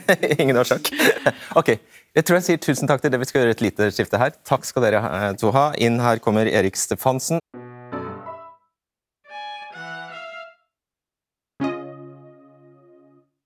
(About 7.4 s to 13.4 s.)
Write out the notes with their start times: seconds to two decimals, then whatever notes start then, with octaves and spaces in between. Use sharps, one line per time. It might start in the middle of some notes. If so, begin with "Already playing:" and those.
7.54 B2
7.92 F#2 B2 A4 D5 E6
8.06 G2
8.26 E5 B5
9.27 D5 G#5
9.73 E3 F#5
10.11 E5 F5
11.60 C#3 C#4 F4 D#5